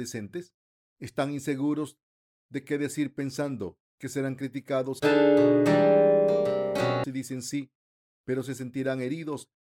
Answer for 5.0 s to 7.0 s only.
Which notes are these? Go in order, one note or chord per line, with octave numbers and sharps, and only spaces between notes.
D3 D#4 G#4 B4 A5
B2
E3 G3 G#3 D5 A#5
A#3
C3
B2 F#3 C4 C#4